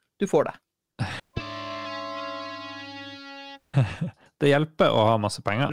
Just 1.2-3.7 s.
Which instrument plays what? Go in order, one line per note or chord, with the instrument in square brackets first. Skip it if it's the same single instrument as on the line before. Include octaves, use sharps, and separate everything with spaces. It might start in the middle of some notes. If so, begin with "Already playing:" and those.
[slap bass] G#2 D4 [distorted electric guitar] E4 D5 [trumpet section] C#5 E5 C6
[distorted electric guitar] C#4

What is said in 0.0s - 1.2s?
du får det.